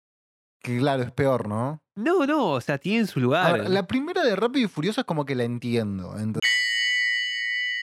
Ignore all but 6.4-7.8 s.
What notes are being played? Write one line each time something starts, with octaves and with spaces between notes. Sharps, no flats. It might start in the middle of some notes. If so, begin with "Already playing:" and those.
A#6 B6 C#7 F#7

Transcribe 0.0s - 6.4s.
Que claro, es peor, ¿no? No, no, o sea, tienen su A lugar. ver, la primera de Rápido y Furioso es como que la entiendo, ¿entendés?